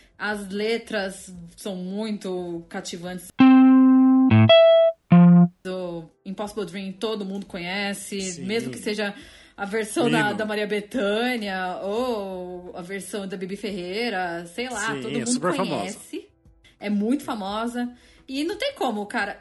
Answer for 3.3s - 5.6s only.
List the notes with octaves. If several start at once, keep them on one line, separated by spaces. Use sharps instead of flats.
C4
A2
E5
F3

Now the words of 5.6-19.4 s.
O Impossible Dream todo mundo conhece. Sim. Mesmo que seja a versão da, da Maria Bethânia ou a versão da Bibi Ferreira. Sei lá, Sim, todo é mundo super conhece. É muito famosa. E não tem como, cara.